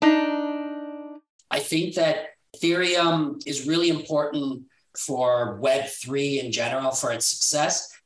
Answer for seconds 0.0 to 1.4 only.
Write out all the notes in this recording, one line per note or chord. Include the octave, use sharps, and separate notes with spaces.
D4 D#4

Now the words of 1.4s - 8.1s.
I think that Ethereum is really important for Web3 in general for its success.